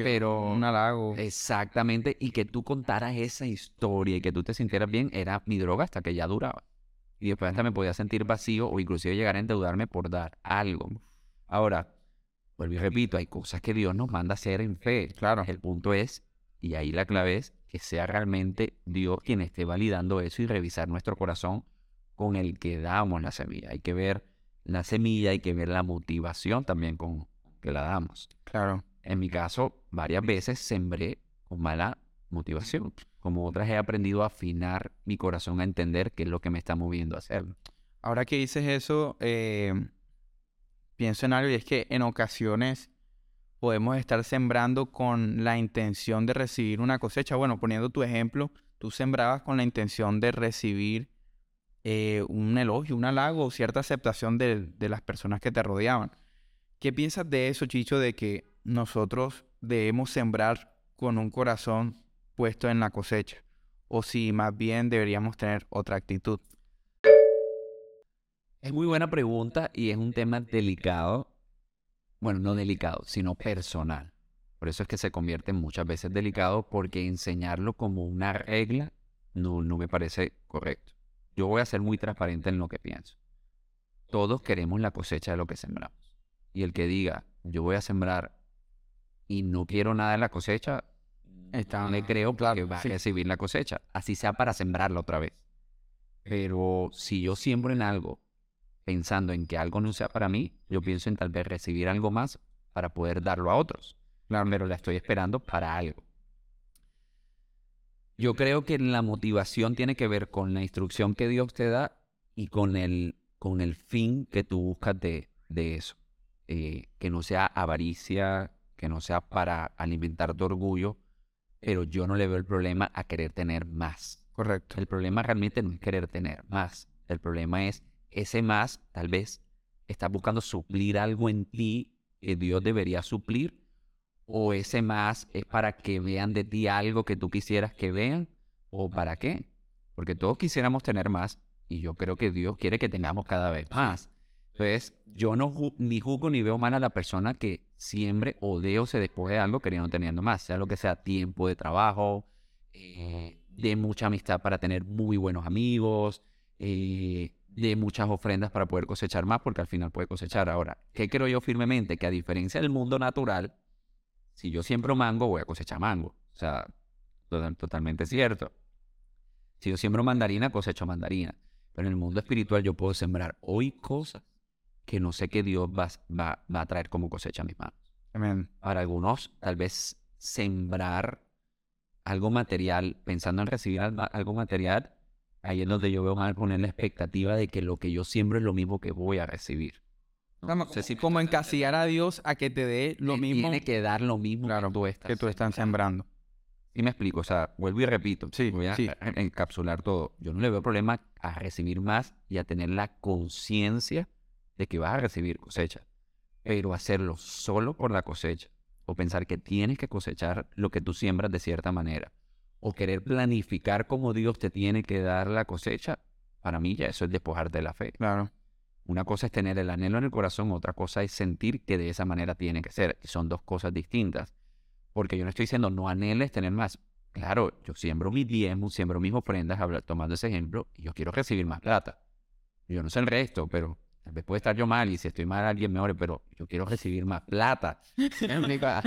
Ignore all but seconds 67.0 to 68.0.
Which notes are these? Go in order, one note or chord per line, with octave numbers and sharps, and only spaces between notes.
A4 C#5 D5